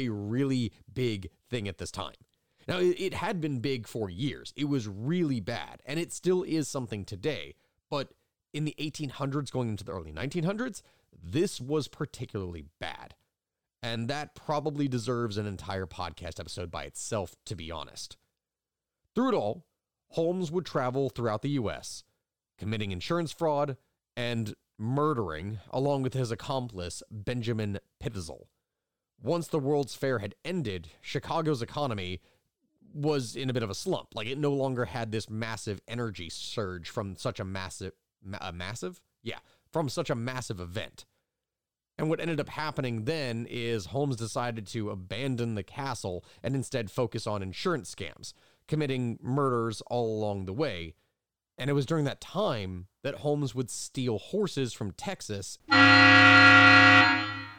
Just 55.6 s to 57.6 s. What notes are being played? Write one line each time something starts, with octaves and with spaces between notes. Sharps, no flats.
G#2 C#4 F6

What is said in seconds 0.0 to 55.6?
a really big thing at this time. Now, it had been big for years. It was really bad, and it still is something today. But in the 1800s, going into the early 1900s, this was particularly bad. And that probably deserves an entire podcast episode by itself, to be honest. Through it all, Holmes would travel throughout the US, committing insurance fraud and murdering, along with his accomplice, Benjamin Pitezel. Once the World's Fair had ended, Chicago's economy was in a bit of a slump. Like it no longer had this massive energy surge from such a massive, ma- massive? Yeah, from such a massive event. And what ended up happening then is Holmes decided to abandon the castle and instead focus on insurance scams, committing murders all along the way. And it was during that time that Holmes would steal horses from Texas